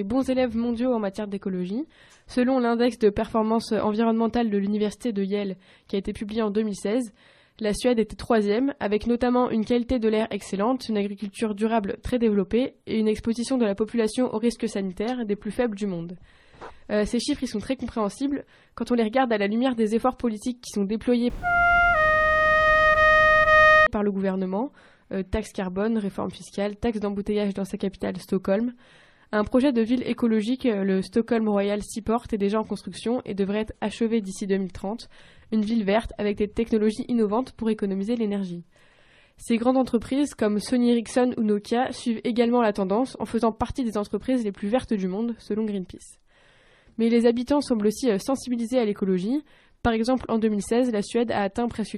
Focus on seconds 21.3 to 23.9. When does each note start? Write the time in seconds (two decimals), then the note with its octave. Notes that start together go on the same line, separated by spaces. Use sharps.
21.45 F5
21.94 D#5
22.96 D#5
23.45 D#5